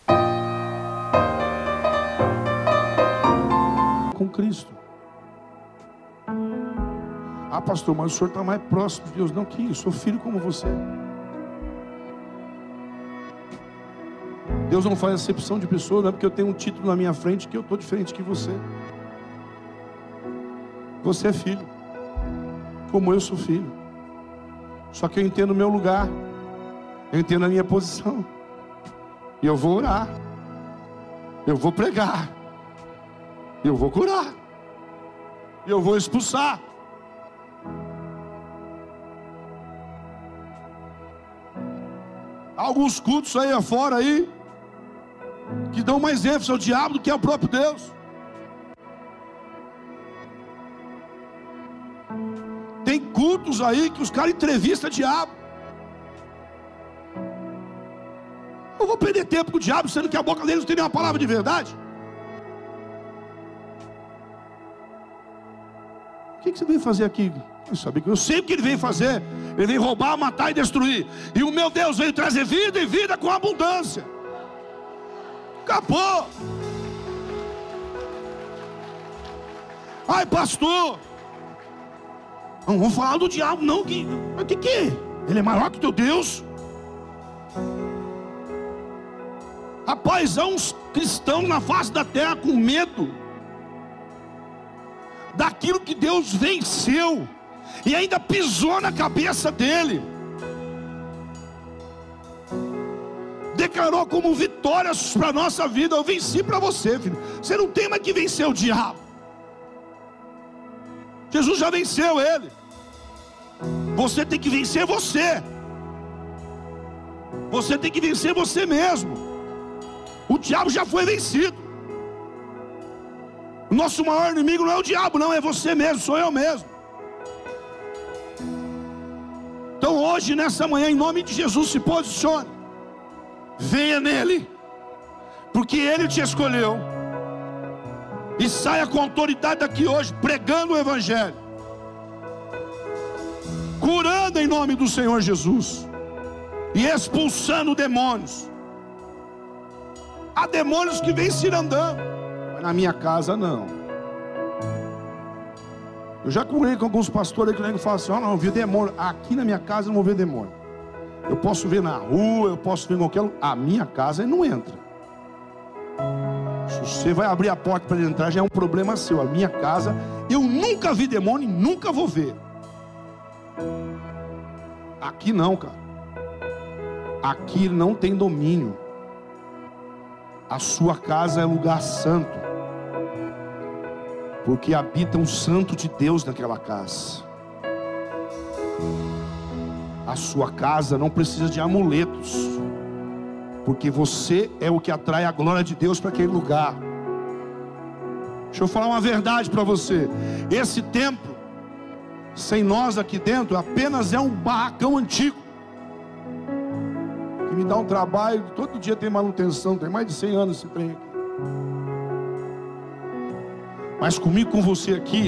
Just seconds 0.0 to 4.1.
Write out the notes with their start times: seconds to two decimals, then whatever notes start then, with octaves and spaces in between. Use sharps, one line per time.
0.08 A#1 A#2 F3 D#5 G5
1.13 D#2 D#3 A#3 C5 D#5
1.40 D5
1.66 D5
1.84 D#5
1.93 D5
2.19 A#1 A#2 G3 C5
2.46 D5
2.67 D#5
2.71 D5
2.98 C5 D#5
3.24 D2 C3 F3 A#3 A#5 D6
3.50 A5 C6
3.77 A5 C6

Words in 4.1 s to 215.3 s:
com Cristo. Ah, pastor, mas o senhor está mais próximo de Deus. Não, que eu sou filho como você. Deus não faz acepção de pessoa, não é porque eu tenho um título na minha frente que eu estou diferente que você. Você é filho, como eu sou filho. Só que eu entendo o meu lugar, eu entendo a minha posição. E eu vou orar. Eu vou pregar. Eu vou curar. Eu vou expulsar. Alguns cultos aí afora aí que dão mais ênfase ao diabo do que ao próprio Deus. Tem cultos aí que os caras entrevistam diabo. Vou perder tempo com o diabo, sendo que a boca dele não tem nenhuma palavra de verdade. O que, você veio fazer aqui? Eu, sabia que eu sei o que ele veio fazer. Ele veio roubar, matar e destruir. E o meu Deus veio trazer vida e vida com abundância. Acabou. Ai, pastor. Não vamos falar do diabo, não. Que, que, que? Ele é maior que teu Deus. Rapaz, há uns cristãos na face da terra com medo daquilo que Deus venceu e ainda pisou na cabeça dele. Declarou como vitórias para a nossa vida. Eu venci para você, filho. Você não tem mais que vencer o diabo. Jesus já venceu ele. Você tem que vencer você. Você tem que vencer você mesmo. O diabo já foi vencido. O nosso maior inimigo não é o diabo, não, é você mesmo, sou eu mesmo. Então hoje, nessa manhã, em nome de Jesus, se posicione. Venha nele, porque ele te escolheu. E saia com autoridade daqui hoje, pregando o Evangelho, curando em nome do Senhor Jesus, e expulsando demônios. Há demônios que vêm se mas na minha casa não. Eu já conversei com alguns pastores que falam assim: oh, não, eu vi demônio. Aqui na minha casa eu não vou ver demônio. Eu posso ver na rua, eu posso ver em qualquer lugar. A minha casa não entra. Se você vai abrir a porta para ele entrar, já é um problema seu. A minha casa, eu nunca vi demônio e nunca vou ver. Aqui não, cara. Aqui não tem domínio. A sua casa é lugar santo porque habita um santo de Deus naquela casa. A sua casa não precisa de amuletos, porque você é o que atrai a glória de Deus para aquele lugar. Deixa eu falar uma verdade para você: esse templo, sem nós aqui dentro, apenas é um barracão antigo. Que me dá um trabalho, todo dia tem manutenção, tem mais de 100 anos esse trem aqui. Mas comigo, com você aqui,